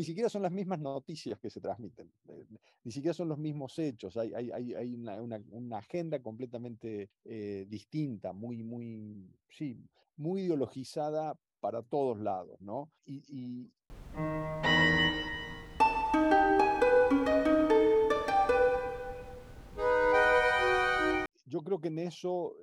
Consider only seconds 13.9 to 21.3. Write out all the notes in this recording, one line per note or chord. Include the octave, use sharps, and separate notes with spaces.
D#3
E2 D#3 B5 A#6
A5
D#4
G4
G#5
B4
C#4
D#5
D#4
A4
D5
G5
B4
D#4 G#4 B4
D#5 F#5 G5
F#4
D#4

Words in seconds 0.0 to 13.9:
siquiera son las mismas noticias que se transmiten, eh, ni siquiera son los mismos hechos, hay, hay, hay una, una, una, agenda completamente distinta, muy, muy, sí, muy ideologizada para todos lados, ¿no? Y,